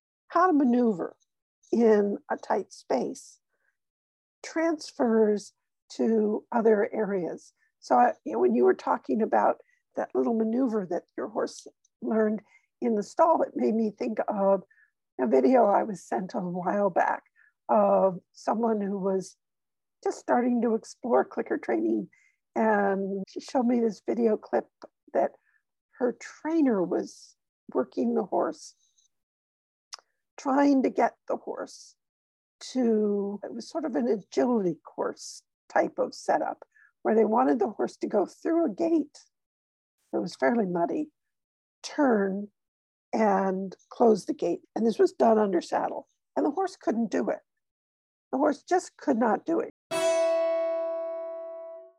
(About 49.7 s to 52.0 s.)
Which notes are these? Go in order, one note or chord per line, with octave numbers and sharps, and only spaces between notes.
E4 F#4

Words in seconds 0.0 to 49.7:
how to maneuver in a tight space transfers to other areas so I, you know, when you were talking about that little maneuver that your horse learned in the stall it made me think of a video i was sent a while back of someone who was just starting to explore clicker training. And she showed me this video clip that her trainer was working the horse, trying to get the horse to, it was sort of an agility course type of setup where they wanted the horse to go through a gate that was fairly muddy, turn and close the gate. And this was done under saddle. And the horse couldn't do it. The horse just could not do it.